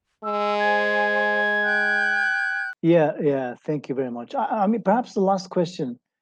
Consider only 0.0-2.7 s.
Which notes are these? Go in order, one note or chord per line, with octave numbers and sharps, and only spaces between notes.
G#3 E6
C5 G#5 G#6
G5 F#6 G6